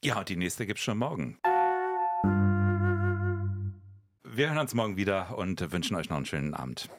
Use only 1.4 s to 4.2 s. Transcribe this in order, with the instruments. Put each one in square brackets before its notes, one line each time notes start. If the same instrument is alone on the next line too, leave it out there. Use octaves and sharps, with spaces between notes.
[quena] F#4 [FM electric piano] F5 A5
[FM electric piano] G2 [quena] F4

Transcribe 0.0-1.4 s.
Ja, die nächste gibt es schon morgen.